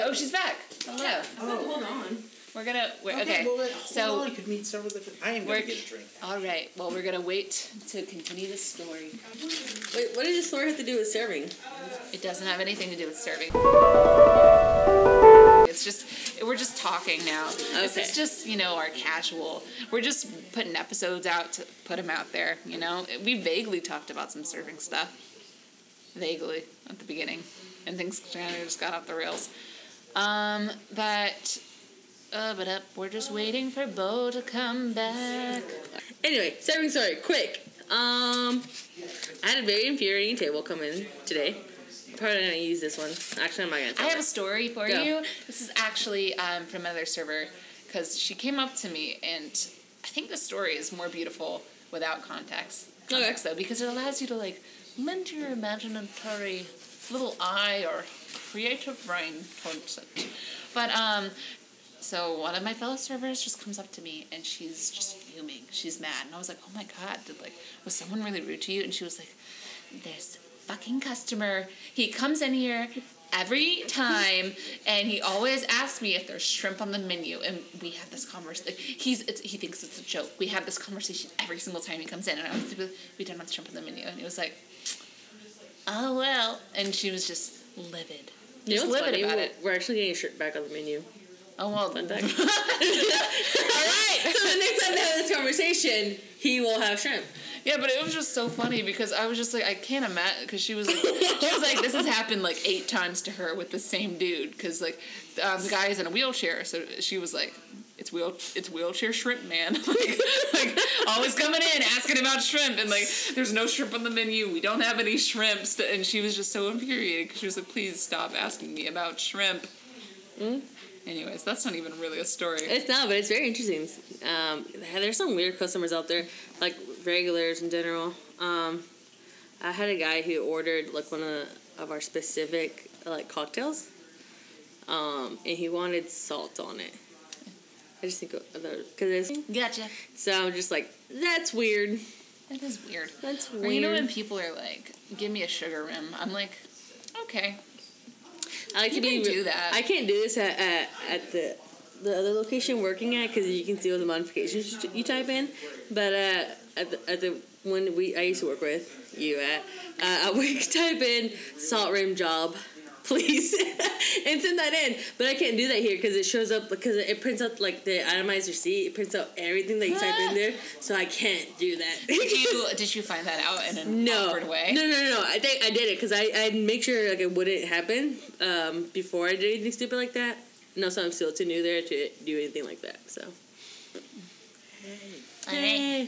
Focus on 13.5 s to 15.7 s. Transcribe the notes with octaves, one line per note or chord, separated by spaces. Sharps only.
B4
C#5
D5
E5
F#5
E5
D5
E5
F#5
E5
G4
B4
A4
B4
A4